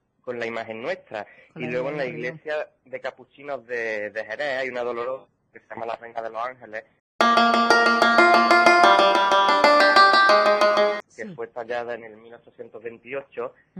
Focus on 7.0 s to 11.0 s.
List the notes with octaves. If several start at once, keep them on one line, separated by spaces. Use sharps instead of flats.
A#3
A#3
A#3
A#4
A#3
A#3
F4
A#3
F4
F4
G3
G3
G3
G3
D4
D4
G4
G4
G4
G#3
G#3
G#3
G#3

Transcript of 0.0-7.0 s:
con la imagen nuestra. y luego en la iglesia de capuchinos de, de Jerez hay una dolorosa que se llama la Reina de los Ángeles,